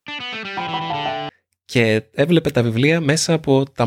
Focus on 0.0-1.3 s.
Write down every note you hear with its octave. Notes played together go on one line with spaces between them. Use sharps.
D4
B3
A3
G3
F3 G5 B5
E3
G5 B5
E3
D3 F5 A5
E5 G5